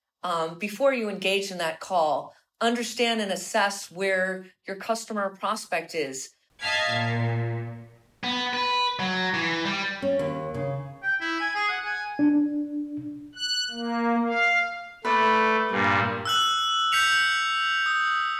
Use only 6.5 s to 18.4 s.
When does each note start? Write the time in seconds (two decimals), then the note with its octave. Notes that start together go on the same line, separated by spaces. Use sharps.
6.62 D#5 F5 A5 F6 G#6 B6
6.93 A#2
8.24 B3
8.54 B4
8.99 F#3
9.34 E3
9.65 G3
10.02 C#4
10.19 D#2
10.54 C#3
11.03 G5
11.21 E4
11.40 G#5
11.55 G#4
11.68 F#5
11.85 G#5
12.19 D4
13.35 F#6
13.71 A#3
14.24 F5
15.05 A3 B4 D5
15.71 G2 A#2
16.25 E6 F#6 F#7
16.92 G6 B6 C#7 F7
17.86 D#6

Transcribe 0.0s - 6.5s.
um, before you engage in that call? Understand and assess where your customer prospect is.